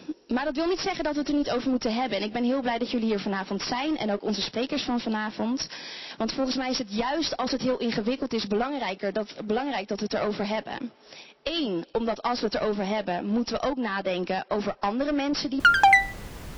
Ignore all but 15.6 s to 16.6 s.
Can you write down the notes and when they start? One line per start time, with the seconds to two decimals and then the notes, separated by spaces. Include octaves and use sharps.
15.65 F6
15.74 G6
15.83 G5
15.93 B6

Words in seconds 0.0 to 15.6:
Maar dat wil niet zeggen dat we het er niet over moeten hebben. En ik ben heel blij dat jullie hier vanavond zijn en ook onze sprekers van vanavond. Want volgens mij is het juist als het heel ingewikkeld is belangrijker dat, belangrijk dat we het erover hebben. Eén, omdat als we het erover hebben, moeten we ook nadenken over andere mensen die